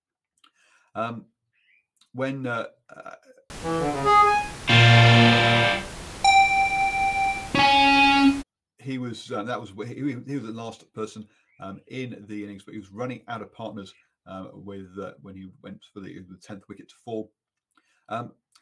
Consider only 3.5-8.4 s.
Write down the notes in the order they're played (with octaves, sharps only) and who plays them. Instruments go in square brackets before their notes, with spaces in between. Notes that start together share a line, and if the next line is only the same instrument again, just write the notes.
[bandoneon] E3
D3
C#3
G#4
G#5
[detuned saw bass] A#2 [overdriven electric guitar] G3 F4
[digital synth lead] G5
[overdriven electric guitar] C#4 G#5